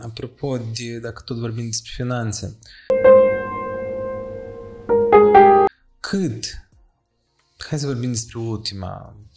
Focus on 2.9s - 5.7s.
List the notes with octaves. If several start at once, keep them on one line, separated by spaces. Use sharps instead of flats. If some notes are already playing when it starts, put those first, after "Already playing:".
Already playing: A#3 C5
C5
A#4
G#4
G4